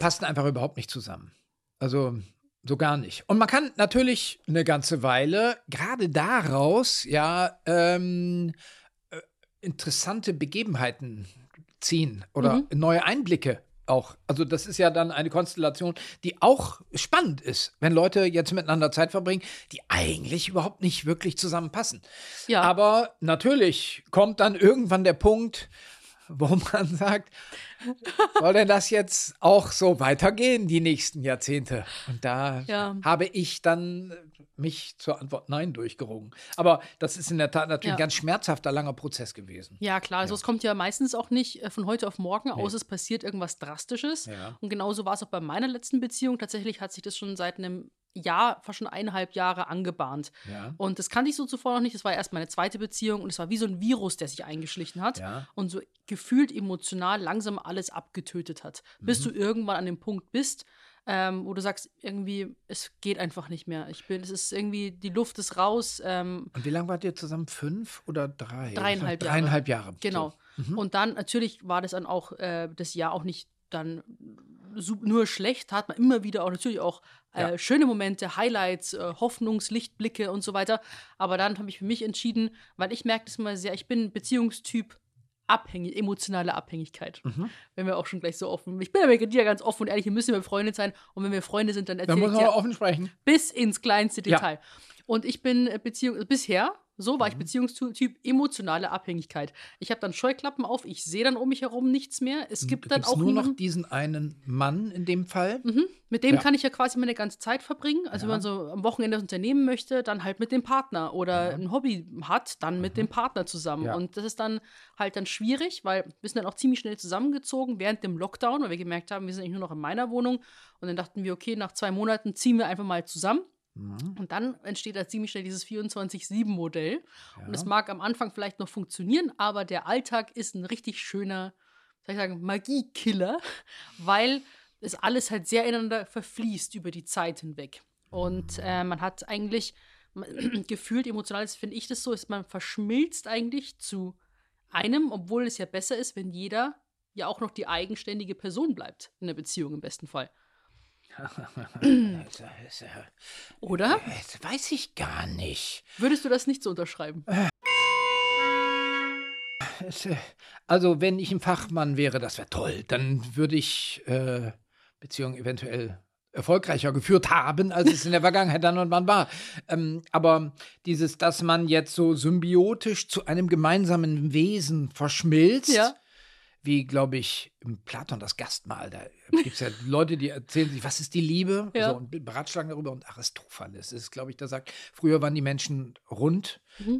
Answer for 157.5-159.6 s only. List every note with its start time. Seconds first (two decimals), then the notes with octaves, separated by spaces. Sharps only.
157.66 B4 C6 C#7 F7
158.39 C#4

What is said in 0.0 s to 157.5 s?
passen einfach überhaupt nicht zusammen. Also so gar nicht. Und man kann natürlich eine ganze Weile gerade daraus ja ähm, äh, interessante Begebenheiten ziehen oder neue Einblicke auch. Also das ist ja dann eine Konstellation, die auch spannend ist, wenn Leute jetzt miteinander Zeit verbringen, die eigentlich überhaupt nicht wirklich zusammenpassen. Ja. Aber natürlich kommt dann irgendwann der Punkt, wo man sagt, soll denn das jetzt auch so weitergehen, die nächsten Jahrzehnte? Und da Ja. habe ich dann mich zur Antwort Nein durchgerungen. Aber das ist in der Tat natürlich Ja. ein ganz schmerzhafter, langer Prozess gewesen. Ja, klar. Also es kommt ja meistens auch nicht äh, von heute auf morgen, außer es passiert irgendwas Drastisches. Ja. Und genauso war es auch bei meiner letzten Beziehung. Tatsächlich hat sich das schon seit einem Jahr, fast schon eineinhalb Jahre angebahnt. Ja. Und das kannte ich so zuvor noch nicht. Das war erst meine zweite Beziehung und es war wie so ein Virus, der sich eingeschlichen hat Ja. und so gefühlt emotional langsam alles abgetötet hat. Bis Mhm. du irgendwann an dem Punkt bist, ähm, wo du sagst, irgendwie, es geht einfach nicht mehr. Ich bin, es ist irgendwie, die Luft ist raus. Ähm, Und wie lange wart ihr zusammen? Fünf oder drei? Dreieinhalb Jahre. Dreieinhalb Jahre. Genau. Mhm. Und dann natürlich war das dann auch äh, das Jahr auch nicht dann nur schlecht, hat man immer wieder auch natürlich auch äh, Ja. schöne Momente, Highlights, äh, Hoffnungslichtblicke und so weiter. Aber dann habe ich für mich entschieden, weil ich merke das immer sehr, ich bin Beziehungstyp abhängig, emotionale Abhängigkeit. Mhm. Wenn wir auch schon gleich so offen, ich bin ja mit dir ganz offen und ehrlich, wir müssen ja befreundet sein und wenn wir Freunde sind, dann Da erzähle muss ich man offen sprechen. bis ins kleinste Ja. Und ich bin äh, Beziehung bisher, so war ich Mhm. Beziehungstyp emotionale Abhängigkeit. Ich habe dann Scheuklappen auf, ich sehe dann um mich herum nichts mehr. Es gibt Da dann gibt's auch nur noch diesen einen Mann in dem Fall. mit dem Ja. kann ich ja quasi meine ganze Zeit verbringen. Also Ja. wenn man so am Wochenende was unternehmen möchte, dann halt mit dem Partner oder ein Hobby hat, dann mit dem Partner zusammen. Ja. Und das ist dann halt dann schwierig, weil wir sind dann auch ziemlich schnell zusammengezogen während dem Lockdown, weil wir gemerkt haben, wir sind eigentlich nur noch in meiner Wohnung. Und dann dachten wir, okay, nach zwei Monaten ziehen wir einfach mal zusammen. Und dann entsteht da ziemlich schnell dieses 24-7-Modell. Und es mag am Anfang vielleicht noch funktionieren, aber der Alltag ist ein richtig schöner, soll ich sagen, Magiekiller, weil es alles halt sehr ineinander verfließt über die Zeit hinweg. Und äh, man hat eigentlich gefühlt emotional, das finde ich das so, ist man verschmilzt eigentlich zu einem, obwohl es ja besser ist, wenn jeder ja auch noch die eigenständige Person bleibt in der Beziehung im besten Fall. Oder? Das weiß ich gar nicht. Würdest du das nicht so unterschreiben?